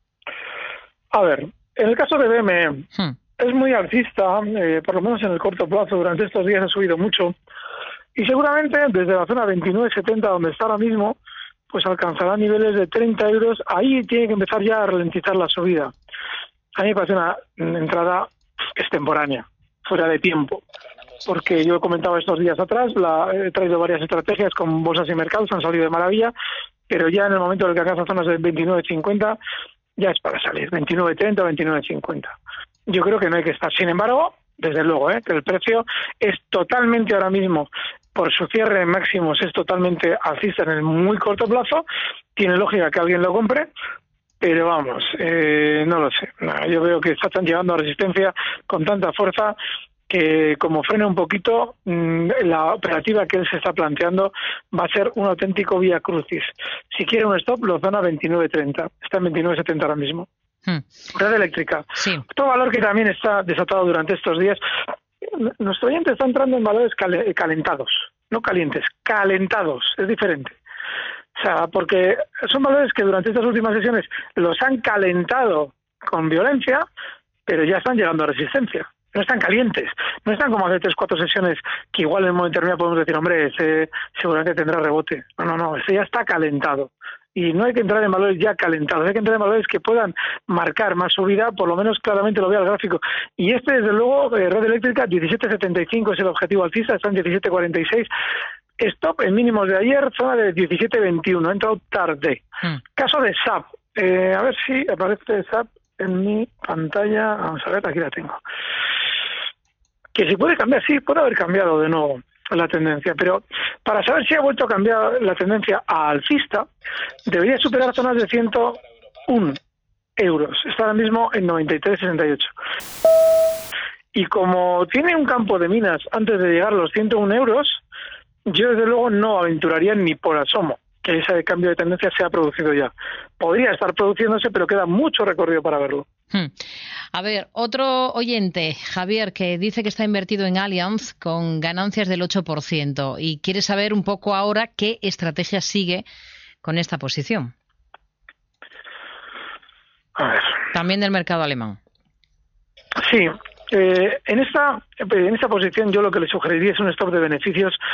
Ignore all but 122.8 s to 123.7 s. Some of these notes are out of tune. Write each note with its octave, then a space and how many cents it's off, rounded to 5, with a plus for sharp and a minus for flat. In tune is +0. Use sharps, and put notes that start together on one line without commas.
E5 -30